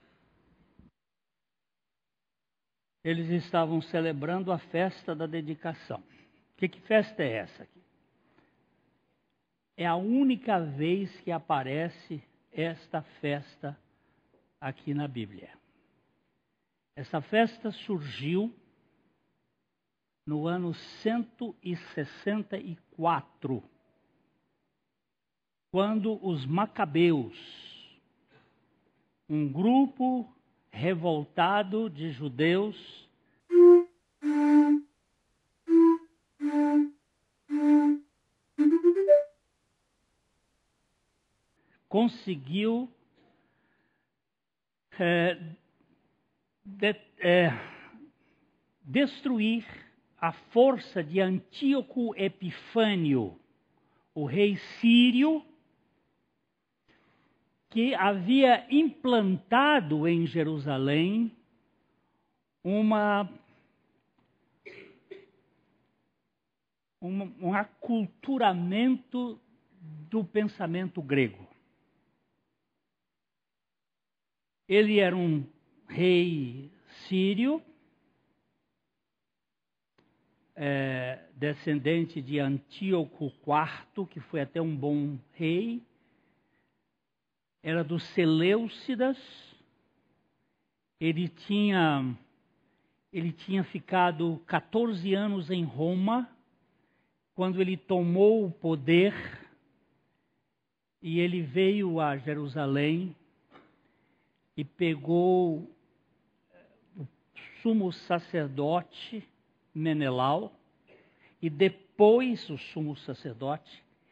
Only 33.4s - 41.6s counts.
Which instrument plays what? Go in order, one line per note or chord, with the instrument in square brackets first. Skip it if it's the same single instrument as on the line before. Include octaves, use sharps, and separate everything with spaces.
[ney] F4
D4
E4
D4
D4
D4
E4
F4
G4
D5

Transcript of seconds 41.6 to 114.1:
conseguiu é, de, é, destruir a força de Antíoco Epifânio, o rei sírio, que havia implantado em Jerusalém uma um, um aculturamento do pensamento grego. Ele era um rei sírio, é, descendente de Antíoco IV, que foi até um bom rei, era dos Seleucidas, ele tinha, ele tinha ficado 14 anos em Roma, quando ele tomou o poder e ele veio a Jerusalém e pegou o sumo sacerdote Menelau e depois o sumo sacerdote